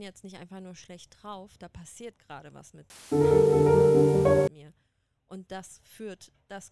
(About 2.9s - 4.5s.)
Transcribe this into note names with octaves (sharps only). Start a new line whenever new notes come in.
D3 A4
A#4
G3 A4
D3 A4
A#4
G3
D3
G3
C#5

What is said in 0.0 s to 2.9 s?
jetzt nicht einfach nur schlecht drauf, da passiert gerade was mit